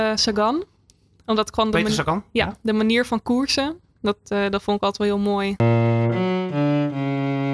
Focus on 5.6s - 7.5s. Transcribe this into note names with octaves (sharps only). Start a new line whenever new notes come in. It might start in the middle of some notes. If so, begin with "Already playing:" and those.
Already playing: A#2
F#3
D3
C#3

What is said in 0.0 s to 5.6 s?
Sagan. Omdat gewoon de, Peter mani- Sagan? ja, de manier van koersen, dat, dat vond ik altijd wel heel mooi.